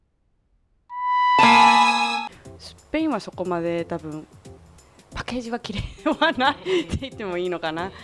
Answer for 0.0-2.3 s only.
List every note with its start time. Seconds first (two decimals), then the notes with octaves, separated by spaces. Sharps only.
0.92 B5
1.39 A#3 G#5 A5 D#6 E6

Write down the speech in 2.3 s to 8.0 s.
スペインはそこまで多分パッケージは綺麗ではないって言ってもいいのかな。